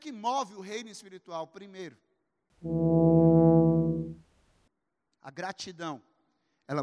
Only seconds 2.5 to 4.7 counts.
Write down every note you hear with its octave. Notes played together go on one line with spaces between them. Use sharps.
D#2 E3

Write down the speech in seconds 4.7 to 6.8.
a gratidão ela